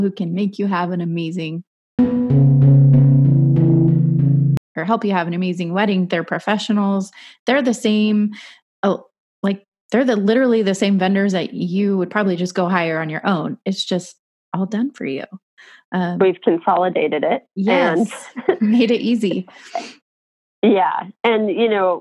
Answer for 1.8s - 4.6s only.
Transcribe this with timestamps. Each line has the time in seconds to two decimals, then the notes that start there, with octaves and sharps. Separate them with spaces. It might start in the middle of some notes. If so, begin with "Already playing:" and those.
1.99 B3
2.30 C#3
2.62 C#3
2.93 B3
3.25 E3
3.56 E3
3.88 E3
4.19 C#3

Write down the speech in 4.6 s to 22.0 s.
or help you have an amazing wedding. They're professionals. They're the same, like they're the literally the same vendors that you would probably just go hire on your own. It's just all done for you. Um, We've consolidated it. Yes, and made it easy. Yeah, and you know